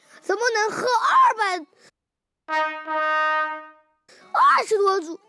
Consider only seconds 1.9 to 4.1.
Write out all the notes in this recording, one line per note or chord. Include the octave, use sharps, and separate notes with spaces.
D#4
D#4